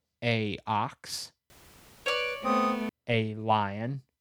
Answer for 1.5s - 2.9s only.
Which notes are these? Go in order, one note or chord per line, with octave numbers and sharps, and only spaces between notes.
B4 C#5 D5
A3 B3 C4 D#6